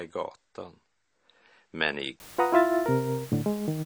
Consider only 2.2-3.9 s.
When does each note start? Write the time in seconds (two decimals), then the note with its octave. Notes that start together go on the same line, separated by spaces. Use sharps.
2.38 F4 B4 F#5 A#5 D#6
2.52 E4 F4 E5 A6
2.86 C3 A#4
3.32 A2 D3
3.46 G#3
3.68 D#3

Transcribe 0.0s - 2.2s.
gatan. Men i